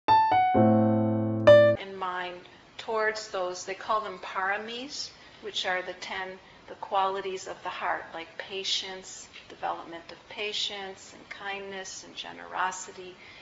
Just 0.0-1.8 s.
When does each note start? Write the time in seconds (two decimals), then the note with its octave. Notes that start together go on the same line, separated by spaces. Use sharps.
0.08 A5
0.32 F#5
0.54 A2 A3 C4
1.47 D5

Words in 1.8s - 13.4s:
and mind towards those, they call them paramis, which are the ten, the qualities of the heart, like patience, development of patience and kindness and generosity.